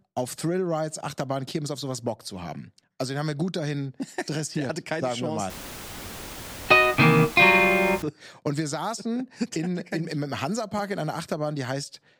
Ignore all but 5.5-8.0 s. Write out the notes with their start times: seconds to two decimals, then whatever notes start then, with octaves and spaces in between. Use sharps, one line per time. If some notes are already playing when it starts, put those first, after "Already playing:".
6.71 F#4 D#5
6.98 C3 D#3 E3 A#3
7.37 F#3 G3 F4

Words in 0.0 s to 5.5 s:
auf Thrill Rides, Achterbahn, Kirmes auf sowas Bock zu haben. Also den haben wir gut dahin dressiert. Der hatte keine sagen wir Chance.